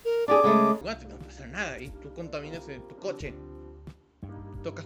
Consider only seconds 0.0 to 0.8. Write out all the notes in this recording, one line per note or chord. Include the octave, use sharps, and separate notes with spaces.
A#4
D4 G4 G#4 D6
C#3 G#3 A3